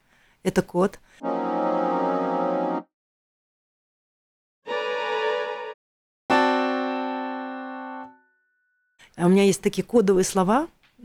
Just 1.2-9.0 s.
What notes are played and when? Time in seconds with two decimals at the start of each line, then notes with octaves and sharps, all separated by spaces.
1.22 F3 F#3 A#3 C4 C#4 D#4
4.69 A4 B4 C#5 D5 G#5 A#5
6.30 C4 F#4 D5 A5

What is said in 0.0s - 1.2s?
Это код–